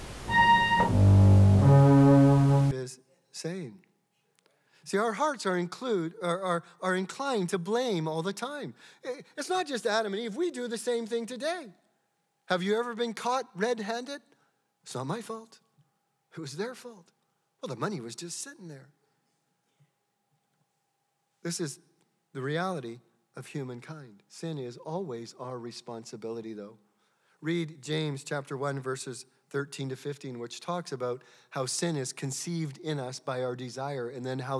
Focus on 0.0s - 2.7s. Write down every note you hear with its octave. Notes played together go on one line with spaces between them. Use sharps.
A#5
G1
C#3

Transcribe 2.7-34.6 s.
is saying. See, our hearts are, include, are, are, are inclined to blame all the time. It's not just Adam and Eve, we do the same thing today. Have you ever been caught red handed? It's not my fault. It was their fault. Well, the money was just sitting there. This is the reality of humankind. Sin is always our responsibility, though. Read James chapter 1, verses 13 to 15, which talks about how sin is conceived in us by our desire and then how